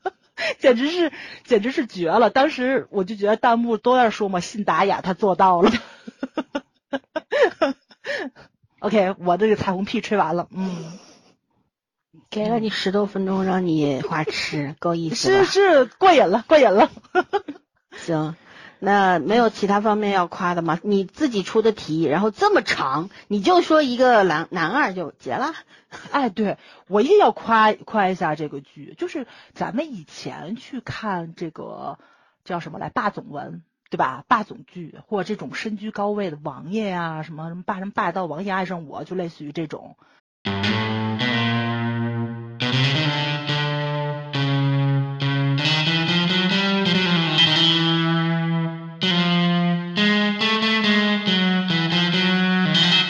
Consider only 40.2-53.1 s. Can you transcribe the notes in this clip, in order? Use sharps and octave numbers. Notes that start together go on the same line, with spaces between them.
G2
G#2
A2
B2
A#2
B2
C3
C#3
D#3
D3
D3
C#3
C#3
D3
D#3
E3
F3
F#3
G3
F3
F#3
F3
E3
D#3
E3
D#3
E3
F#3
F3
G#3
A3
A3
G#3
F#3
E3
F3
F#3
D#3
E3
F3
F#3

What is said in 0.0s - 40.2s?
简直是，简直是绝了！当时我就觉得弹幕都在说嘛，信达雅他做到了。OK，我这个彩虹屁吹完了，嗯。给了你十多分钟让你花痴，够意思吧？是是过瘾了，过瘾了。行，那没有其他方面要夸的吗？你自己出的题，然后这么长，你就说一个男男二就结了。哎，对我也要夸夸一下这个剧，就是咱们以前去看这个叫什么来霸总文，对吧？霸总剧或这种身居高位的王爷呀、什么什么霸什么霸道王爷爱上我，就类似于这种。